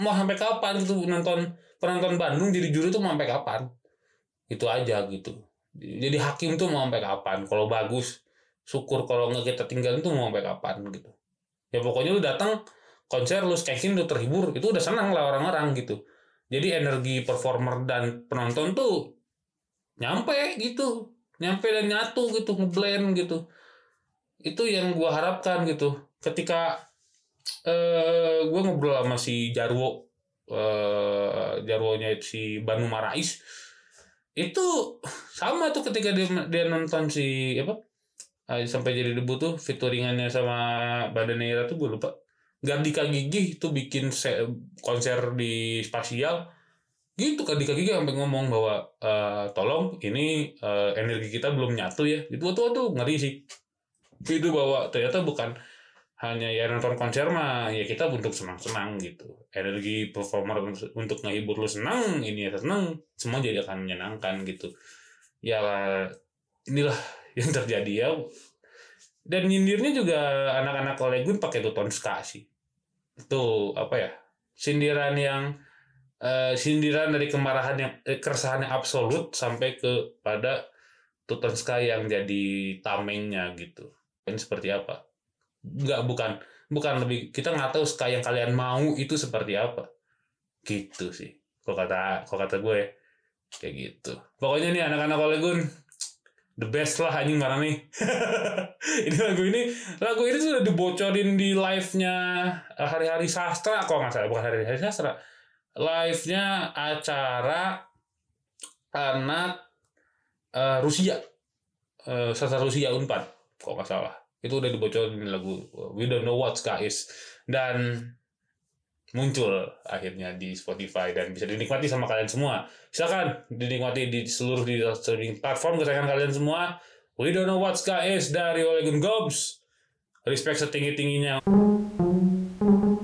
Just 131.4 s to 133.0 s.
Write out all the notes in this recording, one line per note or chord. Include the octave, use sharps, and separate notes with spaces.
G3
G#3
F3
F#3
G#3
G3
G#3